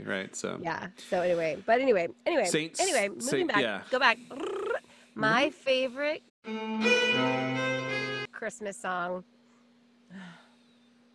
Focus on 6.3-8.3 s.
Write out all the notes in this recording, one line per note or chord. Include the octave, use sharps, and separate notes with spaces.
A3
B4
C3
C5
G#4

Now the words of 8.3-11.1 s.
Christmas song.